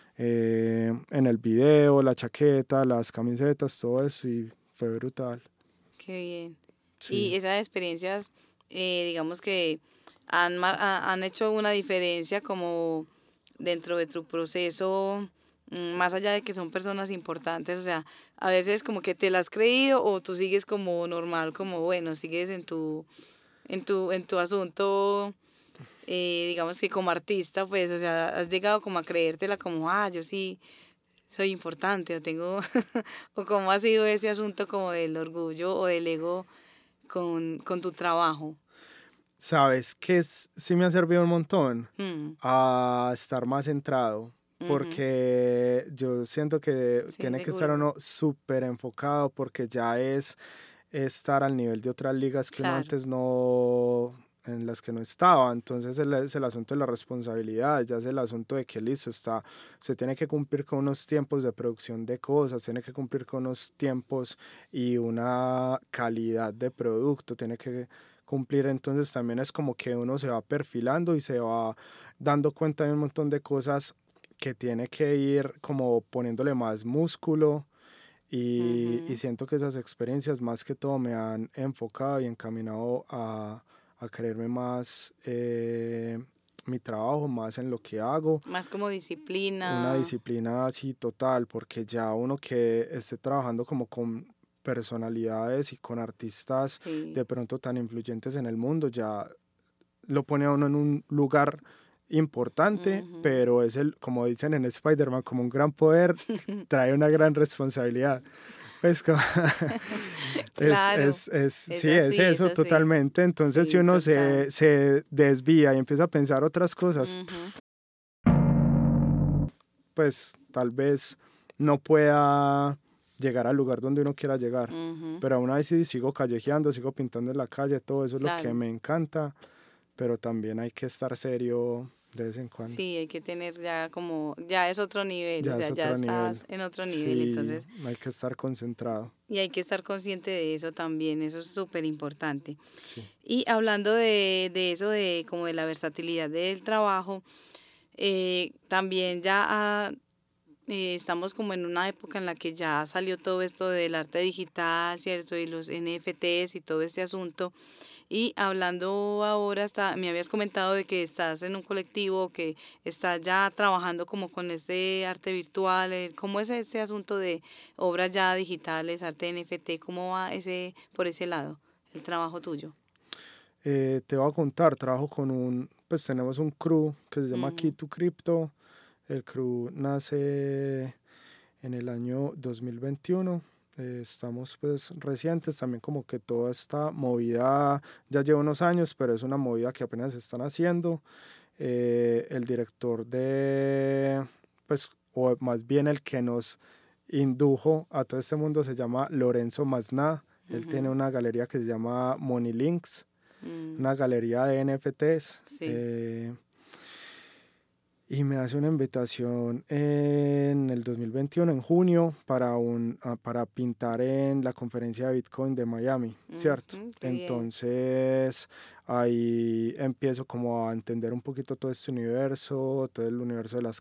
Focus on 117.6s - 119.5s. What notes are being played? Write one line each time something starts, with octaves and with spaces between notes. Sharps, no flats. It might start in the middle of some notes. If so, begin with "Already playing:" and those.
F#1 D3 F3 A#3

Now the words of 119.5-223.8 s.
pues tal vez no pueda llegar al lugar donde uno quiera llegar. Pero aún así sigo callejeando, sigo pintando en la calle, todo eso es lo que me encanta, pero también hay que estar serio de vez en cuando. Sí, hay que tener ya como, ya es otro nivel, ya o sea, ya estás en otro nivel, entonces... Hay que estar concentrado. Y hay que estar consciente de eso también, eso es súper importante. Sí. Y hablando de, de, eso, de como de la versatilidad del trabajo, eh, también ya eh, estamos como en una época en la que ya salió todo esto del arte digital, ¿cierto? Y los NFTs y todo este asunto. Y hablando ahora, hasta, me habías comentado de que estás en un colectivo, que estás ya trabajando como con este arte virtual. Eh, ¿Cómo es ese asunto de obras ya digitales, arte NFT? ¿Cómo va ese por ese lado, el trabajo tuyo? Eh, te voy a contar, trabajo con un, pues tenemos un crew que se llama Key to Crypto. El crew nace en el año 2021 eh, estamos pues recientes, también como que toda esta movida ya lleva unos años, pero es una movida que apenas están haciendo. Eh, el director de, pues, o más bien el que nos indujo a todo este mundo se llama Lorenzo Mazna. Él tiene una galería que se llama Money Links, mm. una galería de NFTs. Sí. Eh, y me hace una invitación en el 2021, en junio, para, un, ah, para pintar en la conferencia de Bitcoin de Miami, ¿cierto? Entonces ahí empiezo como a entender un poquito todo este universo, todo el universo de las